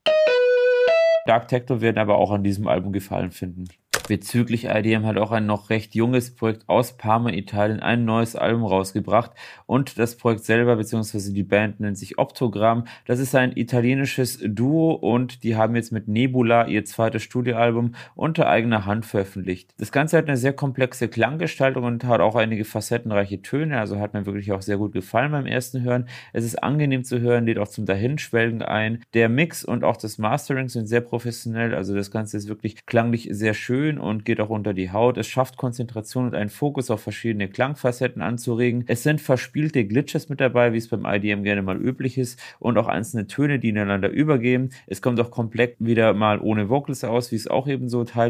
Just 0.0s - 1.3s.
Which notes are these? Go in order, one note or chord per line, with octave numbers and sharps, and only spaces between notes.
D#5
B4
E5